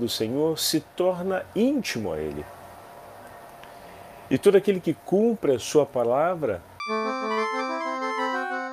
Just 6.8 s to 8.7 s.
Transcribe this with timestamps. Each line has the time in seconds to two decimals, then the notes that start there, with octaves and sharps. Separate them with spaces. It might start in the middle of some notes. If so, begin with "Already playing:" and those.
Already playing: D6
6.89 A3
7.05 C4
7.21 A3
7.30 B5
7.37 A4 C6
7.53 C4
7.58 D6
7.69 E4
7.80 C6
7.85 C4
8.01 A4 C6
8.18 C4 B5
8.33 F#4 G5
8.50 C4 F#5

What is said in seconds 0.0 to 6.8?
do Senhor se torna íntimo a Ele. E todo aquele que cumpre a Sua palavra